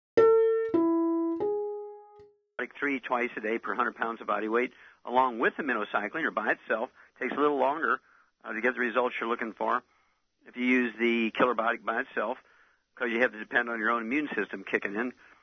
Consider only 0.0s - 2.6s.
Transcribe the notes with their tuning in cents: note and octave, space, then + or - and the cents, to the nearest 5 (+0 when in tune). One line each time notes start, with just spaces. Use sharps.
A4 +35
E4 +10
G#4 -5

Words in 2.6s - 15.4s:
three twice a day per 100 pounds of body weight, along with the minocycline or by itself. Takes a little longer uh, to get the results you're looking for if you use the killer biotic by itself, because you have to depend on your own immune system kicking in.